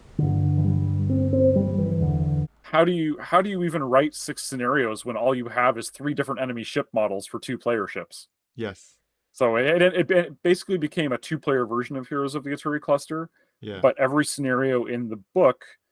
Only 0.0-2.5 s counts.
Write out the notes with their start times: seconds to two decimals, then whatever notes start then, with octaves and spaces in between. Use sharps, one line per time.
0.18 G2 D3
0.57 E3
0.64 G3
1.09 C4
1.33 C4
1.56 G3
1.78 E3
2.01 E2 D3